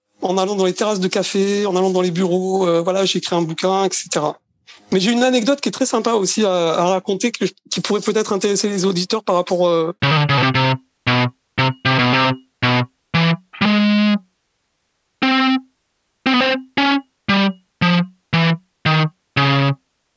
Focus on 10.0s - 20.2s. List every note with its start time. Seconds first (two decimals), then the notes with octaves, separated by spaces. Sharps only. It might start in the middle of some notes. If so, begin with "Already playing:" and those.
10.03 C#3
10.11 D#3
10.17 D3
10.29 C#3
10.37 B2
10.43 C3
10.55 C3
11.07 B2
11.58 C3
11.85 C3
11.99 B2
12.13 C3
12.63 B2
13.14 E3
13.62 G3
13.66 G#3
15.23 C4
16.26 C4
16.34 B3
16.41 C4
16.78 C#4
17.29 G3
17.82 F3
18.33 E3
18.86 D#3
19.37 C#3